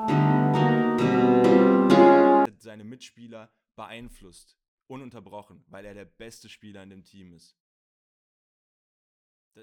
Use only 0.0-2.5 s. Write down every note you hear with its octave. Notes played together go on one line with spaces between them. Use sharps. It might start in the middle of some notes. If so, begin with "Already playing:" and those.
Already playing: A3
D3 G3 B3 D#4
A#3 D#4 F#4 A#4
B2 G3 C4
G3 C4 F4
G#3 C#4 F4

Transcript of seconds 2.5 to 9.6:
er seine Mitspieler beeinflusst, ununterbrochen, weil er der beste Spieler in dem Team ist. Da,